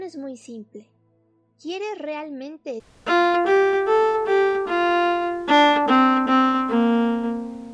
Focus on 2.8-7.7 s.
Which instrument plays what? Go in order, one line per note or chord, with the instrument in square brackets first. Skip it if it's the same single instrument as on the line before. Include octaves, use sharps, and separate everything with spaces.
[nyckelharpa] F4
G4
A4
G4
F4
D4
C4
C4
A#3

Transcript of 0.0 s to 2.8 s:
es muy simple. ¿Quieres realmente